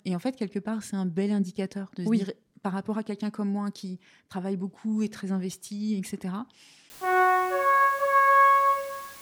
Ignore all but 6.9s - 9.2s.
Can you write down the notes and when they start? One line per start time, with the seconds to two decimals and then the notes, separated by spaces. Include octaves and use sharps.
7.03 F#4
7.51 C#5
8.00 C#5